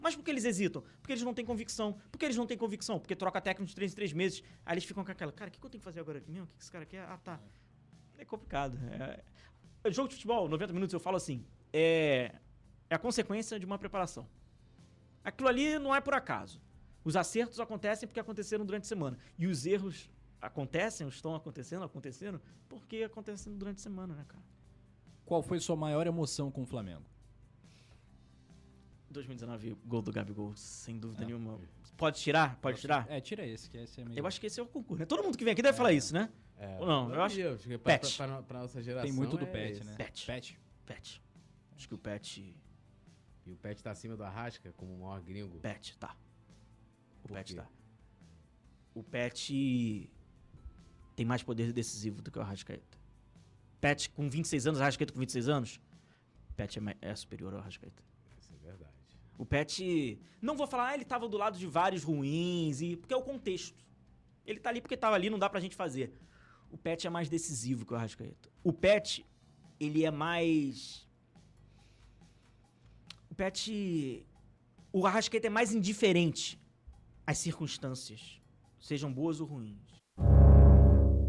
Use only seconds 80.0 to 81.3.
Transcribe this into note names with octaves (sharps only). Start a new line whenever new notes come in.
C#2 G2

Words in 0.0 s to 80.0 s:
Mas por que eles hesitam? Porque eles não têm convicção. Por que eles não têm convicção? Porque troca técnico de 3 em 3 meses. Aí eles ficam com aquela, cara, o que, que eu tenho que fazer agora aqui mesmo? O que, que esse cara quer? Ah, tá. É complicado. É... Jogo de futebol, 90 minutos, eu falo assim, é... é a consequência de uma preparação. Aquilo ali não é por acaso. Os acertos acontecem porque aconteceram durante a semana. E os erros acontecem, estão acontecendo, acontecendo, porque acontecem durante a semana, né, cara? Qual foi sua maior emoção com o Flamengo? 2019, gol do Gabigol, sem dúvida É. nenhuma. Pode tirar? Pode tirar? É, tira esse, que esse é meio... Eu acho que esse é o concurso, né? Todo mundo que vem aqui deve falar isso, né? É, Ou não, eu acho- Eu acho que pra, Pet. pra, pra, pra nossa geração. Tem muito do é Pet, esse. né? Pet. Pet. Pet. Acho que o Pet. E o Pet tá acima do Arrasca como o maior gringo. Pet, tá. O Por Pet quê? tá. o Pet tem mais poder decisivo do que o Arrascaeta. Pet com 26 anos, Arrascaeta com 26 anos, Pet é, é superior ao Arrascaeta. Isso é verdade. O Pet. Não vou falar, ah, ele tava do lado de vários ruins, e porque é o contexto. Ele tá ali porque tava ali, não dá pra gente fazer. O Pet é mais decisivo que o Arrascaeta. O Pet, ele é mais. O Pet. O Arrascaeta é mais indiferente às circunstâncias, sejam boas ou ruins.